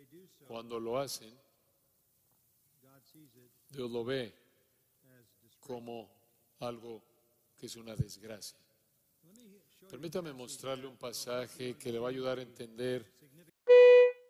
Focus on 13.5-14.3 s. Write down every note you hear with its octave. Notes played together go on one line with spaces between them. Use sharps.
B4